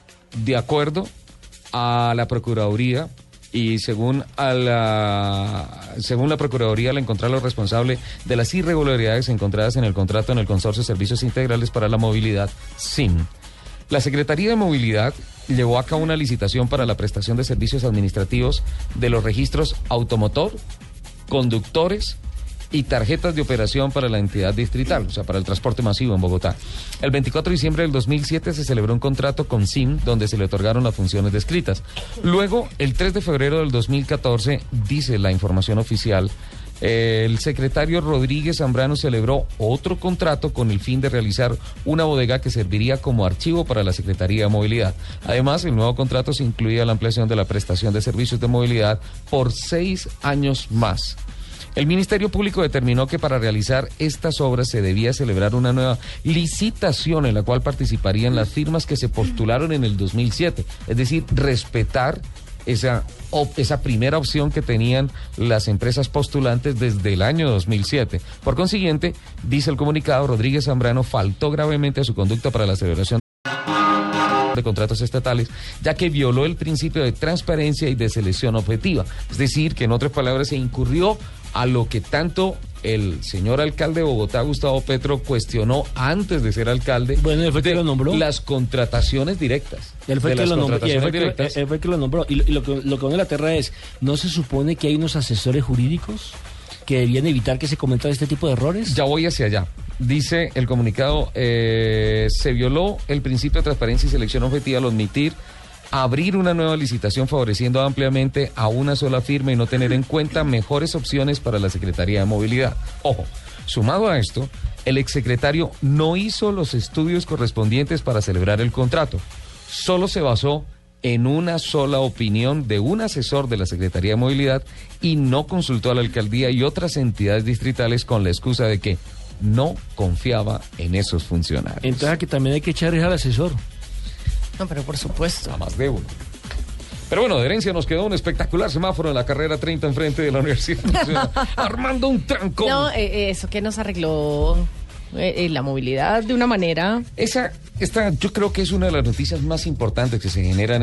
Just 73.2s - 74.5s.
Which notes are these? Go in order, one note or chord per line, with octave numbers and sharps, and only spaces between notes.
B2
G2
G2
C3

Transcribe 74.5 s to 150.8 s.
de contratos estatales, ya que violó el principio de transparencia y de selección objetiva. Es decir, que en otras palabras se incurrió a lo que tanto el señor alcalde de Bogotá, Gustavo Petro, cuestionó antes de ser alcalde Bueno, él fue que lo nombró. las contrataciones directas. Él fue, que lo nombró, él que- directas. él fue el que lo nombró. Y, lo- y lo, que, lo que uno le aterra es, ¿no se supone que hay unos asesores jurídicos que debían evitar que se cometan este tipo de errores? Ya voy hacia allá. Dice el comunicado, eh, se violó el principio de transparencia y selección objetiva al admitir abrir una nueva licitación favoreciendo ampliamente a una sola firma y no tener en cuenta mejores opciones para la Secretaría de Movilidad. Ojo, sumado a esto, el exsecretario no hizo los estudios correspondientes para celebrar el contrato. Solo se basó en una sola opinión de un asesor de la Secretaría de Movilidad y no consultó a la alcaldía y otras entidades distritales con la excusa de que no confiaba en esos funcionarios. Entonces aquí también hay que echar al asesor. No, pero por supuesto. A más de uno. Pero bueno, de herencia nos quedó un espectacular semáforo en la carrera 30 enfrente de la Universidad Nacional, armando un trancón. No, eh, eh, eso que nos arregló eh, eh, la movilidad de una manera. Esa, esta, yo creo que es una de las noticias más importantes que se generan